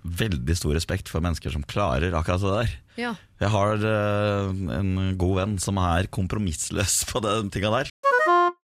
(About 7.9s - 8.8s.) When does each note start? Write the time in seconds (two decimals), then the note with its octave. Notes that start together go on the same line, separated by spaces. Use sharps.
8.04 C#5
8.12 B4
8.19 D#5
8.27 F4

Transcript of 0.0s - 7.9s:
veldig stor respekt for mennesker som klarer akkurat det der. Ja. Jeg har uh, en god venn som er kompromissløs på den tinga der.